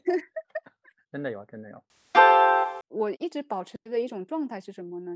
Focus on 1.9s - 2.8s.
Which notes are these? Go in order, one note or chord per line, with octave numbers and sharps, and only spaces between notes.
F4 G4 A4 C5